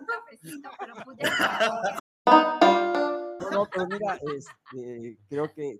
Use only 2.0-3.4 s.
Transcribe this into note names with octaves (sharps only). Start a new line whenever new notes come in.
B3 D#4
G3 F4
D4